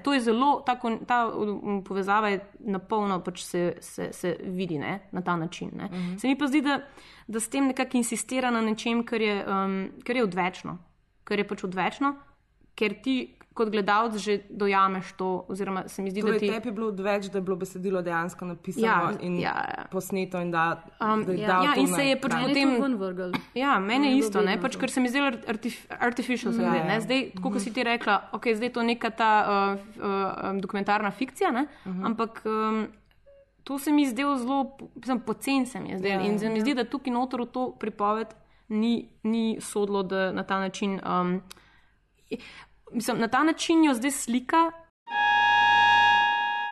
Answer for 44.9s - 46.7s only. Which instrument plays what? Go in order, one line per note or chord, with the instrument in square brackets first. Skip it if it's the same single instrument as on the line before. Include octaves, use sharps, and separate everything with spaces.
[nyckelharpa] G#5 A#5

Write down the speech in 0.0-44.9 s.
To je zelo, ta, ta um, povezava je napolno pač se, se, se vidi ne, na ta način. Ne. Mhm. Se mi pa zdi, da, da s tem nekako insistira na nečem, kar je, um, kar je odvečno. Kar je pač odvečno, ker ti kot gledalec že dojameš to, oziroma se mi zdi, Torej, da ti. tebi je bilo odveč, da je bilo besedilo dejansko napisano Ja, in ja, ja. posneto in da, Um, da ja, ja, in se je pač ekran. potem- ven vrgel. Ja, meni je isto, ne, pač, ker se mi zdelo artif artificial. mi zdi, Ja, ne. ja. Zdaj, tako kot si ti rekla, ok, zdaj je to neka ta uh, uh, um, dokumentarna fikcija, ne, ampak um, to se mi zdelo zelo, pocen se mi je zdel. Ja, In se mi ja. zdi, da tukaj notor v to pripoved ni, ni sodlo, da na ta način. Um, mislim, na ta način jo zdaj slika